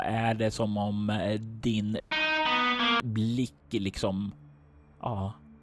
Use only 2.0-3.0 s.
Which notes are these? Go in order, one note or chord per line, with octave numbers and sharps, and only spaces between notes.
D#4
B3
A#3